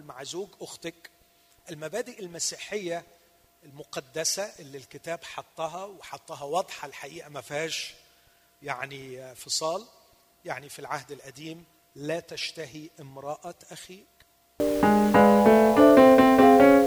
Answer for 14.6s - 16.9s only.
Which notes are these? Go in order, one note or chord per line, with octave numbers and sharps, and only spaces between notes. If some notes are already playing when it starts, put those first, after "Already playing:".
Already playing: D4 G4 A#4 D5
G#3
G#3 B4 D5 F5 G#5 B5
A3
D4 A4 C5 E5
C4
C4
C4 G#4 C5 F5
C#4